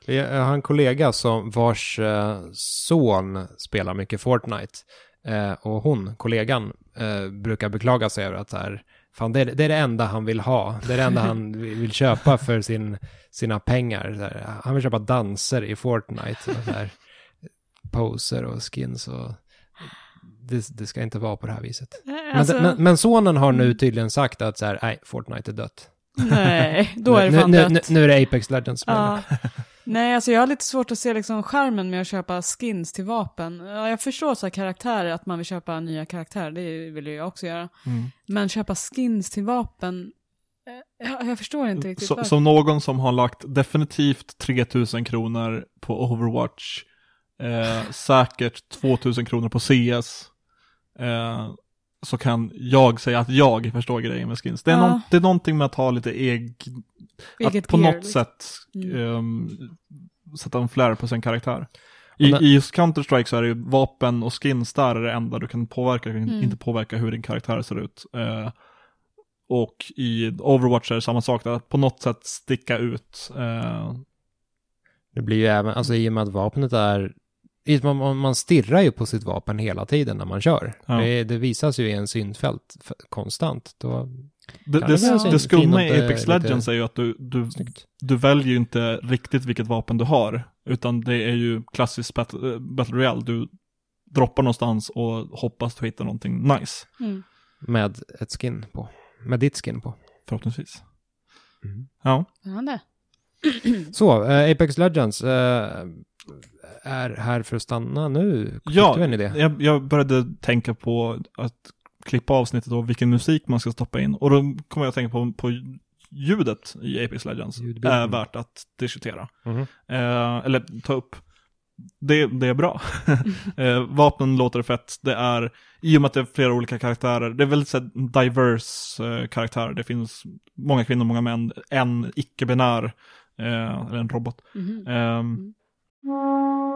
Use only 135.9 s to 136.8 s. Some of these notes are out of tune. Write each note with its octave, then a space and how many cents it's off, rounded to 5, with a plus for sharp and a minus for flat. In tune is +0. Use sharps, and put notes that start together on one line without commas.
C#4 -10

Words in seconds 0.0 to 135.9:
Jag har en kollega som vars eh, son spelar mycket Fortnite. Eh, och hon, kollegan, eh, brukar beklaga sig över att så här, fan, det, är, det är det enda han vill ha. Det är det enda han vill köpa för sin, sina pengar. Han vill köpa danser i Fortnite. Och så här, poser och skins och... Det, det ska inte vara på det här viset. Alltså, Men, men, men sonen har nu tydligen sagt att så här, nej, Fortnite är dött. nej, då är det nu, fan nu, dött. nu, nu är det Apex Legends som Ja. Nej, alltså jag har lite svårt att se liksom skärmen med att köpa skins till vapen. Ja, jag förstår så här karaktärer, att man vill köpa nya karaktärer, det vill ju jag också göra. Mm. Men köpa skins till vapen, eh, jag, jag förstår inte riktigt Så, som någon som har lagt definitivt 3000 kronor på Overwatch, eh, säkert 2000 kronor på CS, eh, så kan jag säga att jag förstår grejen med skins. Det är, Ja. någon, det är någonting med att ha lite eg, Eget att på gear, något liksom. sätt ehm, sätta en flare på sin karaktär. I, I just Counter-Strike så är det ju vapen och skins där är det enda du kan påverka, du kan Mm. inte påverka hur din karaktär ser ut. Eh, och i Overwatch är det samma sak, att på något sätt sticka ut. Eh, Det blir ju även, alltså i och med att vapnet är, man, man stirrar ju på sitt vapen hela tiden när man kör. Ja. Det, det visas ju i en synfält konstant. Då, det, det, det skumma i Apex lite- Legends är ju att du, du, snyggt. du väljer ju inte riktigt vilket vapen du har, utan det är ju klassisk battle, eh, battle royale. Du droppar någonstans och hoppas du hittar någonting nice, Mm. Med ett skin på. Med ditt skin på. förhoppningsvis. Mm. Ja. Spännande. Så, eh, Apex Legends eh, är här för att stanna nu. Fick Ja, du en idé? jag, jag började tänka på att klippa avsnittet och vilken musik man ska stoppa in. Och då kommer jag att tänka på, på ljudet i Apex Legends. Ljudbilden. är värt att diskutera. Mhm. Eh, eller ta upp. Det, det är bra. eh, vapnen låter fett. Det är, i och med att det är flera olika karaktärer, det är väldigt så här, diverse eh, karaktärer. Det finns många kvinnor, många män, en icke-binär, eh, eller en robot. Mhm. Ehm,